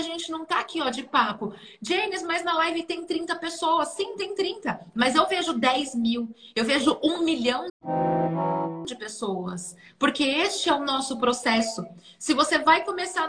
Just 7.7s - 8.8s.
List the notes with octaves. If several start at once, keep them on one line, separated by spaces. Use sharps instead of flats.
D2 E3 C4 D#4
F#3 C#4 E4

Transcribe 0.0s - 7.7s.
a gente não tá aqui, ó, de papo. James, mas na live tem 30 pessoas. Sim, tem 30. Mas eu vejo 10 mil. Eu vejo um milhão